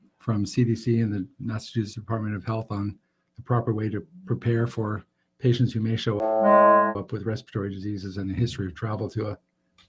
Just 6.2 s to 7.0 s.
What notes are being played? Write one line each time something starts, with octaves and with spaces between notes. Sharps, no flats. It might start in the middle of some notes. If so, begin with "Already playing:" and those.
Already playing: A2
G#3